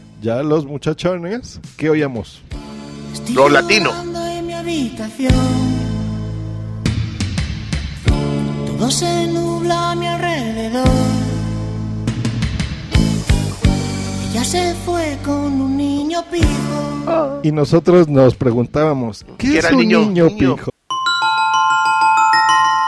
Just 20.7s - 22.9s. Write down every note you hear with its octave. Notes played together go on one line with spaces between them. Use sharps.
C6
F6
A5
A5
C6
F6
A5
A5
E6
A#6
C6
C6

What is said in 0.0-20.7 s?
Ya los muchachones, ¿qué oíamos? Lo latino. En mi habitación. Todo se nubla a mi alrededor. Ella se fue con un niño pijo. Y nosotros nos preguntábamos, ¿qué, ¿Qué es un niño, niño, niño pijo?